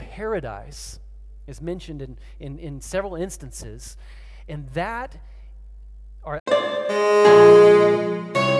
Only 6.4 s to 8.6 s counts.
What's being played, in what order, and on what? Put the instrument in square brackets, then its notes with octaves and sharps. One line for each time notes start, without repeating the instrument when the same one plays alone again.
[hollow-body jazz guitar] C5 D5
[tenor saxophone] G#3
[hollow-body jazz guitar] A#2 F3 G#4
[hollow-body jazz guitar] C2 [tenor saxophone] C#5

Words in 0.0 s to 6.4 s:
paradise is mentioned in, in, in several instances, and that are,